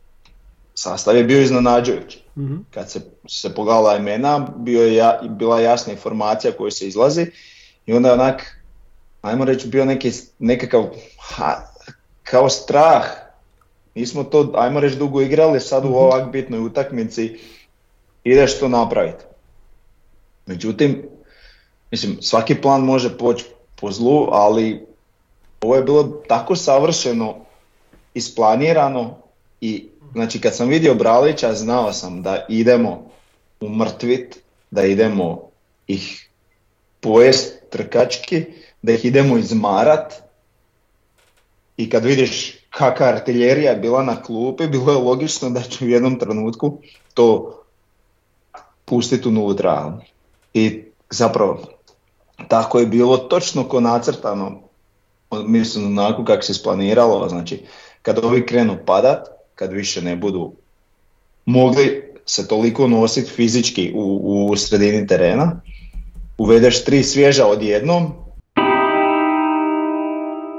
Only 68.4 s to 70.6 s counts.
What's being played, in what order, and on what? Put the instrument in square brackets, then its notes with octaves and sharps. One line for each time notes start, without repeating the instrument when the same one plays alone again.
[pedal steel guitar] D#4 E4 G4 B5